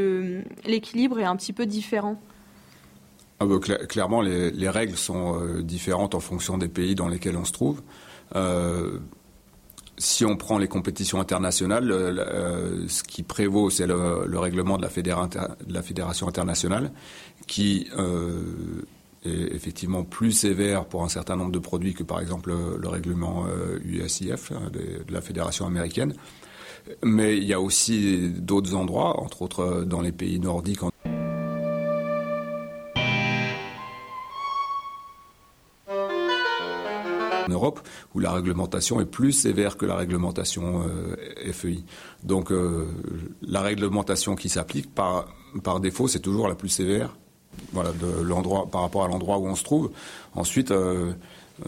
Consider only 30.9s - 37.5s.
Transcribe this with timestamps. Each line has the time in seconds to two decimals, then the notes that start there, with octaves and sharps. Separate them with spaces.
31.05 E3 A#3 D5
32.96 B2 D#3 G#3 G4 B4 D#5 D7 G7
33.77 C6
34.32 C#6
35.89 G3
36.09 F4
36.28 B4
36.45 A#4
36.60 F2
36.85 G#3
37.04 F3
37.19 A3
37.31 F#3